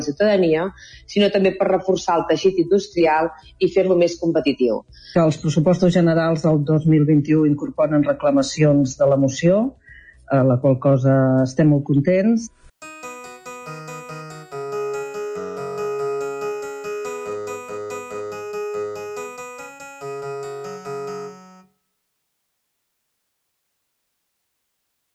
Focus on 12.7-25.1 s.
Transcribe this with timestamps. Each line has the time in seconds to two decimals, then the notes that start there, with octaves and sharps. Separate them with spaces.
12.82 D#4
13.03 B3
13.24 F#4
13.46 B3
13.66 D#3
13.88 B3
14.09 D#3
14.30 F#4
14.52 C#3
14.72 G#3
14.94 C#4
15.14 G#3
15.36 F#2
15.57 C#3
15.78 G#3
15.99 C#3
16.21 C#4
16.41 G#3
16.62 C#4
16.84 G#3
17.05 B3
17.26 G#2
17.47 B3
17.69 G#2
17.90 B3
18.11 G#2
18.32 G#3
18.53 G#3
18.74 G#2
18.96 G#3
19.17 B3
19.38 B3
19.59 C#4
19.80 C#4
20.01 C#3
20.22 C#3
20.43 F#4
20.64 F#3
20.85 C#3
21.07 F#3